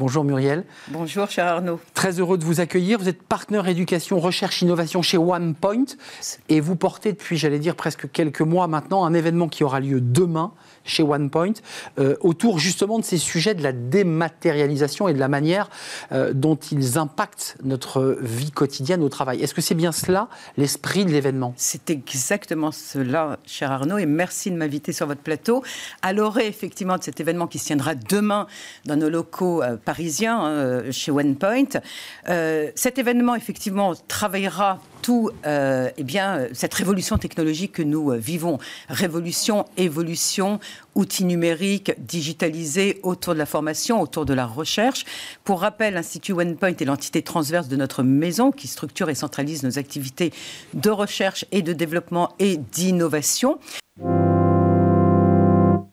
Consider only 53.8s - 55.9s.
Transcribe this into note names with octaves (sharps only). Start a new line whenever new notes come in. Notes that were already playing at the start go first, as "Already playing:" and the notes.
G2 E3 G3 C4 F4